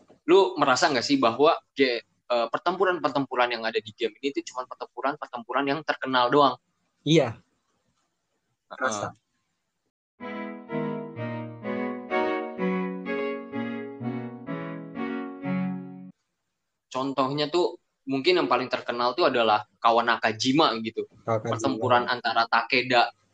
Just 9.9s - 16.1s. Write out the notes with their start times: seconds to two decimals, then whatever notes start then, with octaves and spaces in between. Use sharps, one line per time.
10.21 G#3 B3 E4
10.69 D#3 G#3 B3 E4 A#4
11.16 A#2 A#3 D#4
11.63 G#3 B3 F#4 C#5
12.10 A#3 D#4 F#4 A#4 C#5
12.58 F#3 C#4 F#4 B4
13.05 A#3 C#4 G#4 C#5
13.52 A#2 A#3 C#4 G#4
14.00 B2 A#3 C#4 F#4
14.47 E3 G#3 C#4
14.94 A#3 C#4 F#4
15.42 C#3 F#3 C#4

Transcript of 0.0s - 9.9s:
lu merasa nggak sih bahwa uh, pertempuran-pertempuran yang ada di game ini itu cuma pertempuran-pertempuran yang terkenal doang. Iya. Uh,